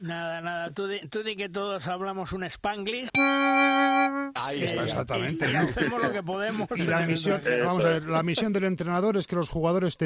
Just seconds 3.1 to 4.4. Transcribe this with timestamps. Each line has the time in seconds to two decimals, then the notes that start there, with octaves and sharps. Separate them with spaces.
3.15 C#4 G5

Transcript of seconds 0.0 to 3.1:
Nada, nada. Tú di, tú di que todos hablamos un spanglish.